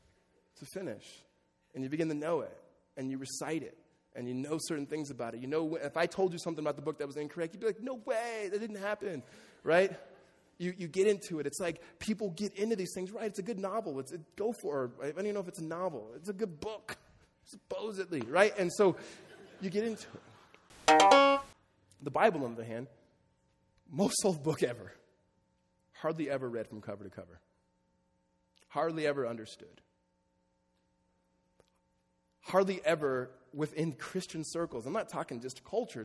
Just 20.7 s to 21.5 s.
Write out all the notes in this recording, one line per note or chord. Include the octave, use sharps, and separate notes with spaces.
D#3
G3
C#4